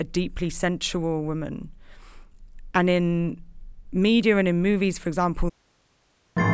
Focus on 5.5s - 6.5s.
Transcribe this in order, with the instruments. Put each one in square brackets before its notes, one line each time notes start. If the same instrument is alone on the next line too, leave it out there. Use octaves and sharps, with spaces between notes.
[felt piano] A1 G#3 C6 [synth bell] F3 A6 C7